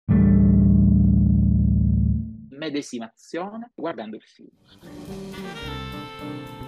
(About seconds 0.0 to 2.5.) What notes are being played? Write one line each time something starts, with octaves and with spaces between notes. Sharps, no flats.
A1 D2 G3 A3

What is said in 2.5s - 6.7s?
medesimazione guardando il film.